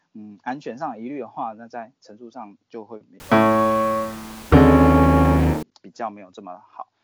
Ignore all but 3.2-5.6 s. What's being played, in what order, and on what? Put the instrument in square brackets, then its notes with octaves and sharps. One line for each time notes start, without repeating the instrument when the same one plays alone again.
[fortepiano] A2 [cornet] C#5
[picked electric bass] D#2 C4 [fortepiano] D3 G#3 [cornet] C#4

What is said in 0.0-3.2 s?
嗯安全上疑虑的话，那在成数上就会